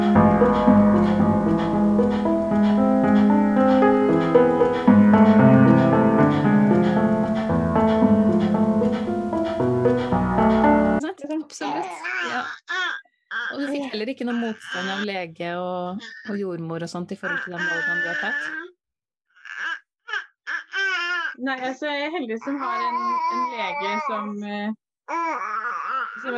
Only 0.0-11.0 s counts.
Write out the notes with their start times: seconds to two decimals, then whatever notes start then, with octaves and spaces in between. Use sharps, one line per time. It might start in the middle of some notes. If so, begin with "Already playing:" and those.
Already playing: G#3 F4
0.15 A1
0.41 B3
0.67 G#2
0.94 F3
1.20 A1
1.46 E3
1.73 G#3
1.99 B3
2.25 E4
2.51 G#3
2.77 C4
3.04 G#3
3.30 D4
3.56 C4
3.82 G#4
4.09 E3
4.35 B3
4.60 B3
4.88 G#2
5.13 A3
5.39 C3
5.66 E3
5.93 A3
6.18 D3
6.44 G#3
6.71 F3
6.96 A3
7.23 A3
7.49 E2
7.76 A3
8.02 G#2
8.29 F3
8.54 A3
8.81 B3
9.07 F4
9.33 E4
9.60 B2
9.85 B3
10.12 B1
10.38 A3
10.64 D4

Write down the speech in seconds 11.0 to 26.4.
sant? Absolutt. Ja. Og du fikk heller ikke noe motstand av lege og, og jordmor og sånt i forhold til de valgene du har tatt? Nei, altså jeg er heldig som har en, en lege som, eh, som